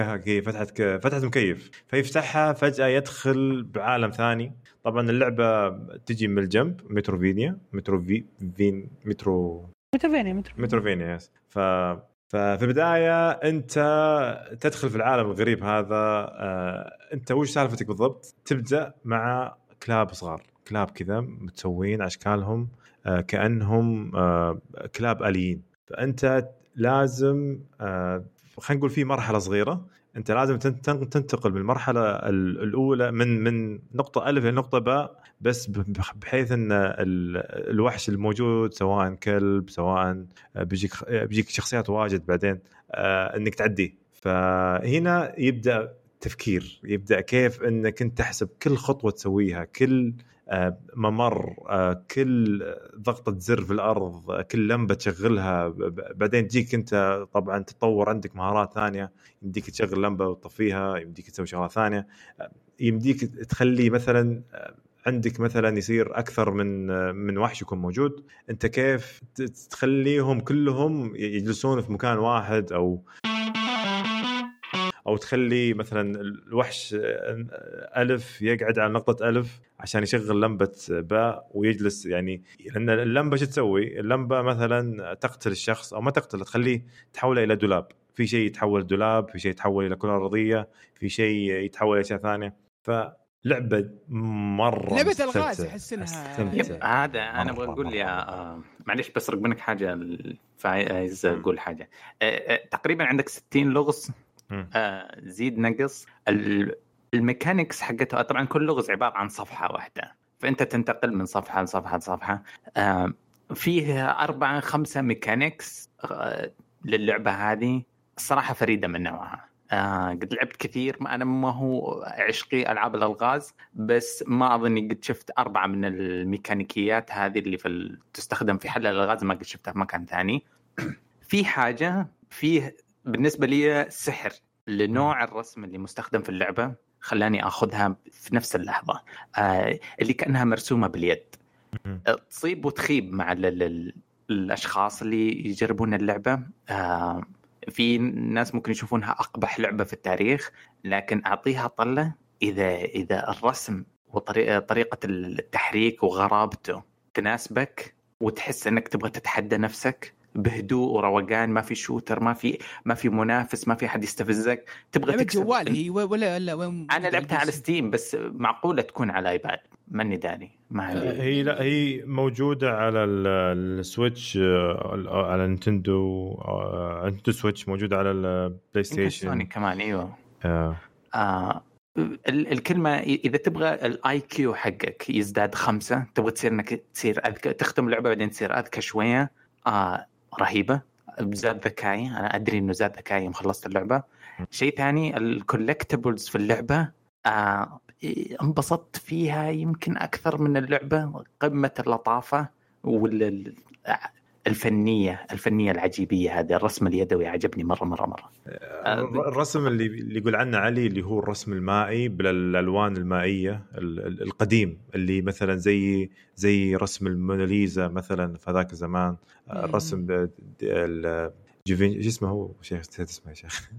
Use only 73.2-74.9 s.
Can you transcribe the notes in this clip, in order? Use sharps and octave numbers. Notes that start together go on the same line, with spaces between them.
A3
A3
B3
A3
G3
A3
B3
F#3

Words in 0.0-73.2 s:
كه... فتحة ك... فتحة مكيف. فيفتحها فجأة يدخل بعالم ثاني. طبعا اللعبة تجي من الجنب Metroidvania metro في... فين metro Metroidvania metro Metroidvania yes ف ففي البداية أنت تدخل في العالم الغريب هذا آه، أنت وش سالفتك بالضبط؟ تبدأ مع كلاب صغار كلاب كذا متسوين أشكالهم آه، كأنهم آه، كلاب آليين. فأنت لازم آه، خلينا نقول في مرحلة صغيرة. أنت لازم تن- تن- تنتقل من المرحلة ال- الأولى من من نقطة ألف إلى نقطة باء بس بحيث ال- الوحش الموجود سواء كلب سواء بيجيك بيجيك شخصيات واجد بعدين آه إنك تعديه. فهنا يبدأ تفكير يبدأ كيف إنك أنت تحسب كل خطوة تسويها كل آه ممر آه كل ضغطه زر في الأرض آه كل لمبة تشغلها بعدين تجيك أنت طبعا تطور عندك مهارات ثانية يمديك تشغل لمبة وتطفيها يمديك تسوي شغلات ثانية آه يمديك تخلي مثلا عندك مثلا يصير أكثر من من وحش يكون موجود أنت كيف تخليهم كلهم يجلسون في مكان واحد أو